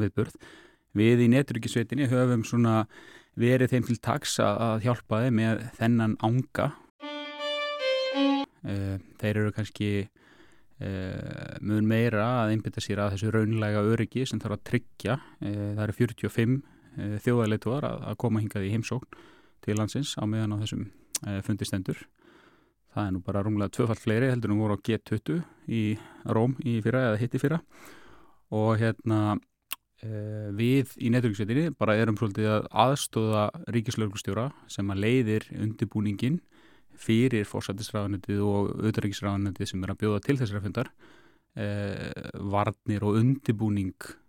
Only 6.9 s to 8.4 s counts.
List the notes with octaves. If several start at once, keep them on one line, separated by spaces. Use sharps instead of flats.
D4
D5
C5
C#4